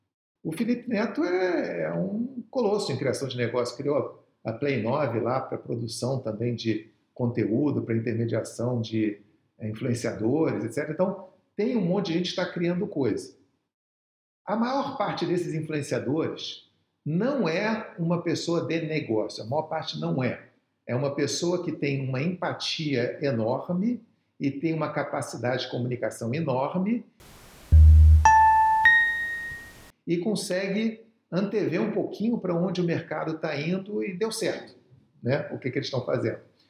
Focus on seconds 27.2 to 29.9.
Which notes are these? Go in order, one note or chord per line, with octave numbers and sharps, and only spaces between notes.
D#2
A5
A#6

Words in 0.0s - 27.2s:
O Felipe Neto é, é um colosso em criação de negócio. Criou a Play 9 lá para produção também de conteúdo, para intermediação de é, influenciadores, etc. Então, tem um monte de gente que está criando coisa. A maior parte desses influenciadores não é uma pessoa de negócio, a maior parte não é. É uma pessoa que tem uma empatia enorme e tem uma capacidade de comunicação enorme